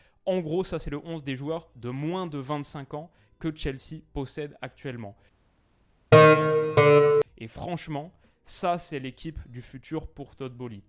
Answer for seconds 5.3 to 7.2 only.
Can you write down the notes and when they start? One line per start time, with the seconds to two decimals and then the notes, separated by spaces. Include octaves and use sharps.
6.12 D#3
6.77 D3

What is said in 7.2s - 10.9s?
Et franchement, ça c'est l'équipe du futur pour Todd Bowley.